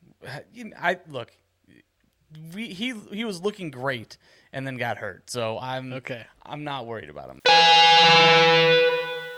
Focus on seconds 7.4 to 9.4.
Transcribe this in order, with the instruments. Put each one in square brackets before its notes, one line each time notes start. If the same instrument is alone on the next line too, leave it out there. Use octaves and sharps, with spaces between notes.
[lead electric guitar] B4 G#5